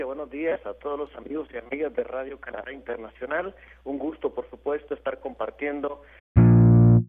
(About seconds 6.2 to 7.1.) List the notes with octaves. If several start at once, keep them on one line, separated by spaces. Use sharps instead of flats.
A#2 F3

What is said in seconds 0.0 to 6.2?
Buenos días a todos los amigos y amigas de Radio Canadá Internacional. Un gusto, por supuesto, estar compartiendo